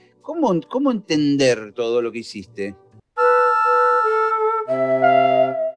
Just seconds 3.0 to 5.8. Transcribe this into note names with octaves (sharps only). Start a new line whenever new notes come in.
B4 A5 E6 F6
B4
A4
C3 E5
F5